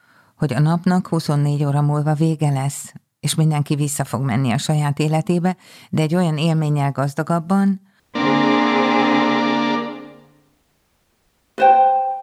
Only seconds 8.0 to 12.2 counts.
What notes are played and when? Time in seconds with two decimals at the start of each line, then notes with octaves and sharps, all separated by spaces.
8.15 D3 A#3 C4 D4 G#4
11.58 B4 C5 G5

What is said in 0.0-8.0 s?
hogy a napnak 24 óra múlva vége lesz, és mindenki vissza fog menni a saját életébe, de egy olyan élménnyel gazdagabban,